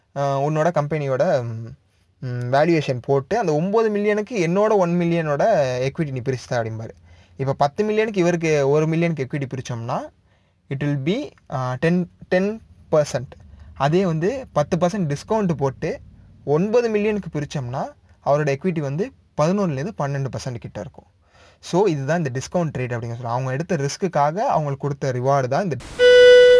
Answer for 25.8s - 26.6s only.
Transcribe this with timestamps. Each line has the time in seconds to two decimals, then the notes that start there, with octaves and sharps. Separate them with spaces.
26.00 B4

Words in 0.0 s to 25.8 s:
உன்னோட கம்பெனியோட வேல்யூவேஷன் போட்டு அந்த ஒம்பது மில்லியனுக்கு என்னோட ஒன் மில்லியனோட எக்விட்டி நீ பிரிச்சுதா அப்படிம்பாரு. இப்போ பத்து மில்லியனுக்கு இவருக்கு ஒரு மில்லியனுக்கு equity பிரித்தோம்னா it will be ten ten percent அதே வந்து பத்து பர்சன்ட் டிஸ்கவுண்ட் போட்டு ஒன்பது மில்லியனுக்கு பிரித்தோம்னா அவரோட எக்விட்டி வந்து பதினொன்றுலேருந்து பன்னெண்டு பர்சன்ட் கிட்ட இருக்கும். ஸோ இதுதான் இந்த டிஸ்கவுண்ட் ரேட் அப்படிங்க சொல்லுவாங்க அவங்க எடுத்த ரிஸ்க்குக்காக அவங்களுக்கு கொடுத்த ரிவார்டு தான் இந்த